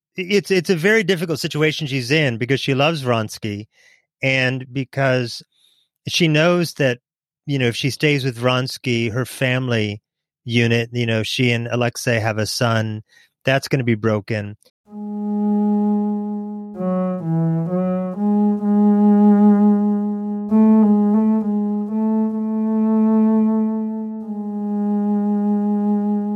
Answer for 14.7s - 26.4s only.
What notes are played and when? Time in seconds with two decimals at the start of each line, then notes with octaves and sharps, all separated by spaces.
14.90 G#3
16.77 F#3
17.24 E3
17.71 F#3
18.17 G#3
18.64 G#3
20.51 A3
20.82 G#3
21.13 A3
21.45 G#3
21.92 A3
22.38 A3
24.25 G#3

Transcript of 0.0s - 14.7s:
it's it's a very difficult situation she's in because she loves Vronsky and because she knows that you know if she stays with Vronsky, her family unit, you know, she and Alexei have a son, that's going to be broken.